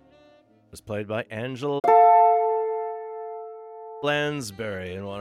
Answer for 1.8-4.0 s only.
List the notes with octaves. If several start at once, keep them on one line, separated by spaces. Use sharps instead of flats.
A4 F5